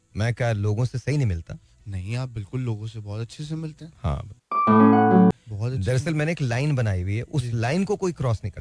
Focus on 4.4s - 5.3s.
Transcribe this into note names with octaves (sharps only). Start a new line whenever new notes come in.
D6
A2
C#4
F#5
F#3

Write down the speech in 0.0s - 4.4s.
मैं क्या लोगों से सही नहीं मिलता? नहीं आप बिल्कुल लोगों से बहुत अच्छे से मिलते हैं। हाँ